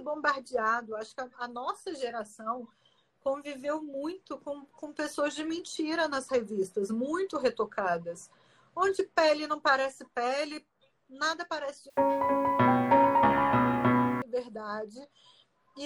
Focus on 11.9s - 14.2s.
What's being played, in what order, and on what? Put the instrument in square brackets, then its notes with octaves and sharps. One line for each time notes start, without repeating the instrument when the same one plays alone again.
[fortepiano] C#4 [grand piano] A#5
[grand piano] B5
[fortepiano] C#4
[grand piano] B5
[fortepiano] B2
[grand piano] G5
[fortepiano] C#4 [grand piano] A#5
[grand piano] B5
A#5
[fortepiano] C#2
[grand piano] B5
[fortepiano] B2
[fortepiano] B2 [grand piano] B5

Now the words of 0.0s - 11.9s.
bombardeado. Acho que a, a nossa geração conviveu muito com, com pessoas de mentira nas revistas, muito retocadas onde pele não parece pele, nada parece